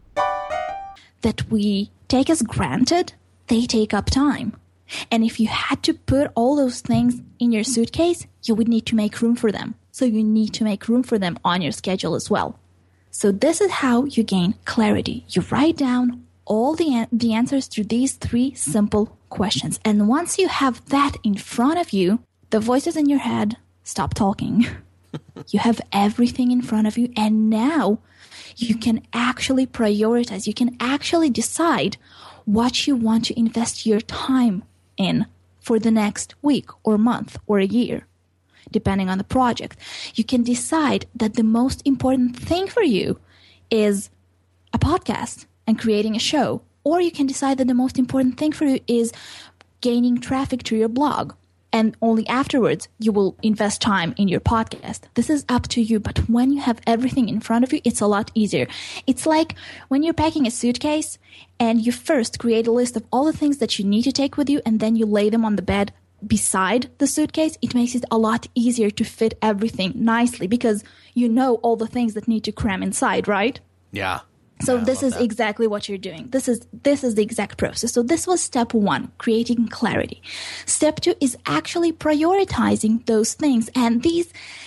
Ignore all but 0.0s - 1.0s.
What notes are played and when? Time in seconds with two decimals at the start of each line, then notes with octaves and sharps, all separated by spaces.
0.17 D5 F#5 G5 B5 C#6 D6
0.50 D#5 F5 F#5
0.69 G5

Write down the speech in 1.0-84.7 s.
that we take as granted, they take up time. And if you had to put all those things in your suitcase, you would need to make room for them. So you need to make room for them on your schedule as well. So this is how you gain clarity. You write down all the, an- the answers to these three simple questions. And once you have that in front of you, the voices in your head stop talking. you have everything in front of you. And now you can actually prioritize. You can actually decide what you want to invest your time in for the next week or month or a year depending on the project. You can decide that the most important thing for you is a podcast and creating a show. Or you can decide that the most important thing for you is gaining traffic to your blog. And only afterwards you will invest time in your podcast. This is up to you. But when you have everything in front of you, it's a lot easier. It's like when you're packing a suitcase and you first create a list of all the things that you need to take with you and then you lay them on the bed beside the suitcase, it makes it a lot easier to fit everything nicely because you know all the things that need to cram inside, right? Yeah. So Yeah, this is that. exactly what you're doing. This is this is the exact process. So this was step 1, creating clarity. Step 2 is actually prioritizing those things and these